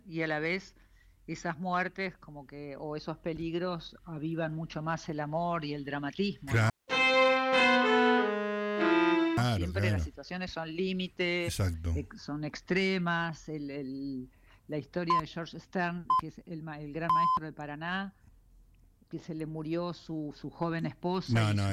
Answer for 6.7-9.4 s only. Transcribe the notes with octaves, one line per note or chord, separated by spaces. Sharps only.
C4 C5
B3 C5
B3 A4
G#3
F3 E4